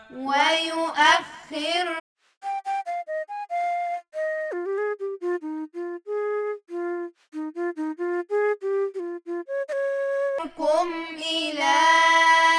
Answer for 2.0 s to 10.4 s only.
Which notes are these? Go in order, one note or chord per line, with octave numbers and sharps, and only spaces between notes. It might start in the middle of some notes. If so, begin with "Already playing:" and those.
G5
G5
F5
D#5
G#5
F5
D#5
F4
G4
G#4
G4
F4
D#4
F4
G#4
F4
D#4
F4
D#4
F4
G#4
G4
G4
F4
F4
C#5
D#5
C#5